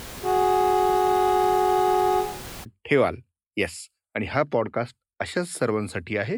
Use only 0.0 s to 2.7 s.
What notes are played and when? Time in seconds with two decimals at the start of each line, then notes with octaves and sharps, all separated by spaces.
0.24 F#4 G#4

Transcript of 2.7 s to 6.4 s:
ठेवाल. येस आणि हा पॉडकास्ट अशाच सर्वांसाठी आहे.